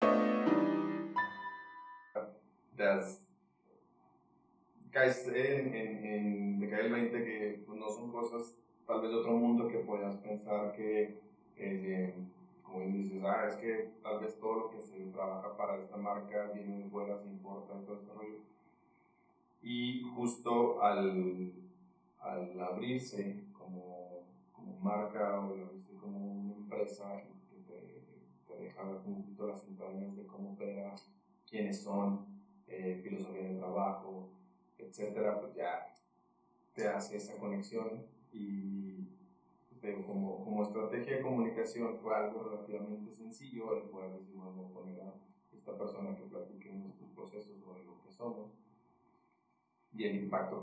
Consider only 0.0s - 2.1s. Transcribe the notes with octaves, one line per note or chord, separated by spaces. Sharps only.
A3 B3 D4 F4 C#5 D#5
E3 G3 D4 D#4
B5 A6